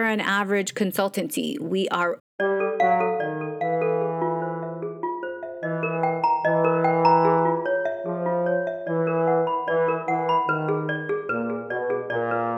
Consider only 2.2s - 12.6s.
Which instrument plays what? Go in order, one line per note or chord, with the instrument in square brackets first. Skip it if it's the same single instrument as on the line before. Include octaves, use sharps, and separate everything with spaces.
[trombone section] G3 [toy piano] D5
[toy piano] A4
[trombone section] F#3 [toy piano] F5
[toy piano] A4
[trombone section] D#3 [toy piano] D5
[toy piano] A4
[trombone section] E3 [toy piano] F5
[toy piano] A4
G#4
F4
C5
E5
G#4
F4
C5
E5
[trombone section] E3 [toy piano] D#5
[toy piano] A#4
G5
A#5
[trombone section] E3 [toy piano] D#5
[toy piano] A#4
G5
A#5
G#4
F4
C#5
E5
[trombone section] F3 [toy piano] G#4
[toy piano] F4
C#5
E5
[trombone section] E3 [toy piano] D5
[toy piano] A#4
F#5
B5
[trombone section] E3 [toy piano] D5
[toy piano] A#4
[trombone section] E3 [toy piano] F#5
[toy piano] B5
[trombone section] D#3 [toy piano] B4
[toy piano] G#4
D5
G#4
[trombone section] A#2 [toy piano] B4
[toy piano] G#4
[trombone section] B2 [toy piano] D5
[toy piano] G#4
[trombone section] A#2 [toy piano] D5
[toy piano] B4